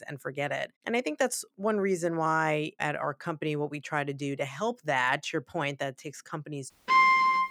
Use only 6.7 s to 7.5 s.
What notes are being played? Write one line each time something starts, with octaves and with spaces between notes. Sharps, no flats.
C6